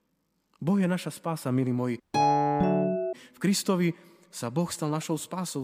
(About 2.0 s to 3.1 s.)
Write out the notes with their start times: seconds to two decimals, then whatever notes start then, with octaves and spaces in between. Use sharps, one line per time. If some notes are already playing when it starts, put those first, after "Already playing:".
2.14 D3 G#5
2.60 F#3 F#4 E5